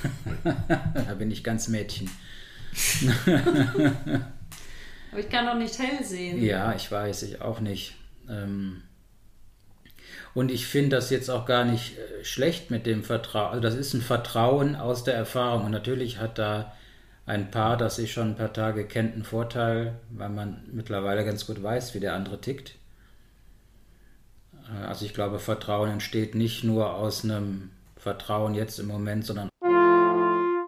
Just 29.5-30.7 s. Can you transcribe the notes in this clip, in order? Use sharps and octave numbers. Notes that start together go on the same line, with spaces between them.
A2 F3 F4
F4